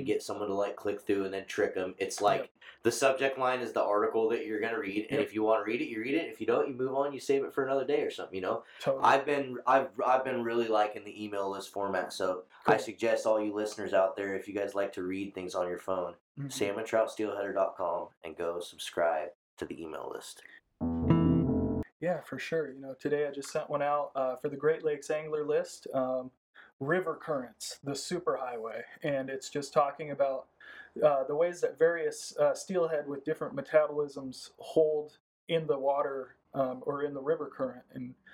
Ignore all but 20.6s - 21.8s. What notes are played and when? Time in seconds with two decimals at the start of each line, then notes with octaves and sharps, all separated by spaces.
20.81 E2
21.02 F1
21.10 E3
21.25 C3
21.47 F1